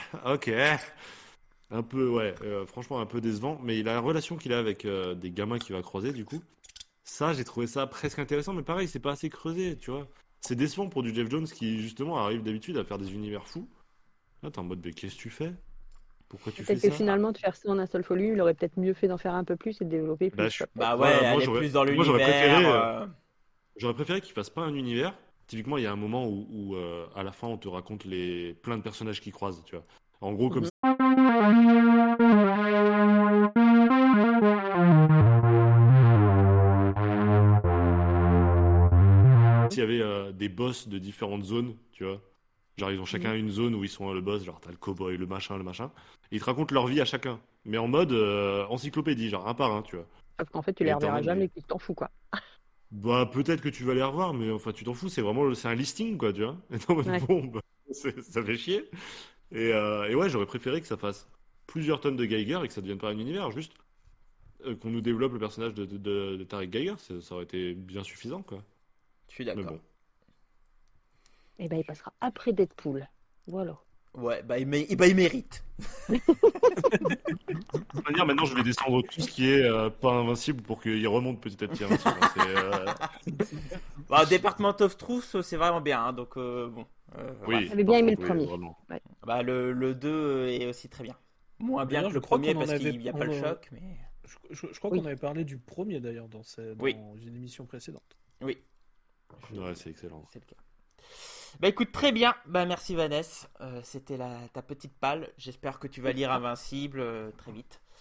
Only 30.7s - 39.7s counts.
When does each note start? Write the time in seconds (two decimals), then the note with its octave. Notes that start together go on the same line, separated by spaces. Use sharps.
30.83 C4
30.99 C4
31.17 C4
31.29 A#3
31.40 G#3
31.53 A#3
32.19 A#3
32.32 G#3
32.44 G3
32.55 G#3
33.56 A#3
33.90 C4
34.13 G#3
34.24 A#3
34.42 G#3
34.59 G3
34.75 F3
34.92 D#3
35.09 D#3
35.21 G#2
35.26 A#2
35.43 A#2
35.90 C3
36.03 A#2
36.16 G#2
36.29 G2
36.96 G#2
37.64 F2
38.92 F2
39.01 G2
39.24 C3
39.35 A#2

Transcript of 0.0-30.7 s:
ok. Un peu, ouais, euh, franchement, un peu décevant. Mais la relation qu'il a avec euh, des gamins qu'il va croiser, du coup, ça, j'ai trouvé ça presque intéressant, mais pareil, c'est pas assez creusé, tu vois. C'est décevant pour du Jeff Jones qui, justement, arrive d'habitude à faire des univers fous. Là, t'es en mode, mais qu'est-ce que tu fais? Pourquoi tu fais Peut-être que ça? finalement, de faire ça en un seul volume, il aurait peut-être mieux fait d'en faire un peu plus et de développer plus. Bah, je- Bah Voilà, ouais, moi, aller j'aurais- plus dans moi, j'aurais l'univers. préféré, euh, J'aurais préféré qu'il fasse pas un univers. Typiquement, il y a un moment où, où, euh, à la fin, on te raconte les plein de personnages qui croisent, tu vois. En gros, comme Mhm.